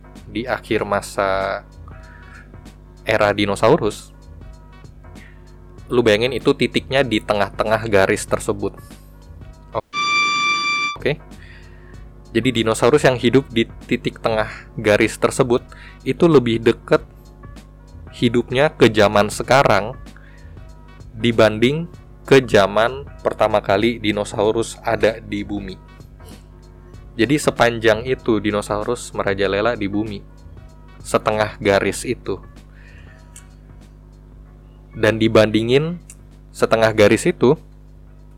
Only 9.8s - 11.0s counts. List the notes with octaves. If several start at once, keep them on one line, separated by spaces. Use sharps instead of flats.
D6 D7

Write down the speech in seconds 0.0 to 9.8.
di akhir masa era dinosaurus lu bayangin itu titiknya di tengah-tengah garis tersebut. Oke.